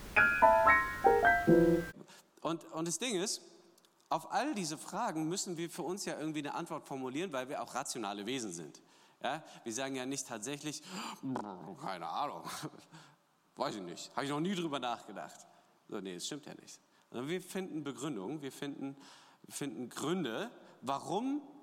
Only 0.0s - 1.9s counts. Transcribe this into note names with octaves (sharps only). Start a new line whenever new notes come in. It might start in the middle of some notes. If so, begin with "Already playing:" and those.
F6 F#6 G#6 D7 D#7
E5 A5 B5
C6 E6 G#6 A#6 C#7
G#4 A#4 G5
F5 G6 B6
E3 F3 D#4 B4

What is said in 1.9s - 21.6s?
und, und das Ding ist, auf all diese Fragen müssen wir für uns ja irgendwie eine Antwort formulieren, weil wir auch rationale Wesen sind. Ja? Wir sagen ja nicht tatsächlich, keine Ahnung, weiß ich nicht, habe ich noch nie drüber nachgedacht. So, nee, das stimmt ja nicht. Wir finden Begründungen, wir finden, finden Gründe, warum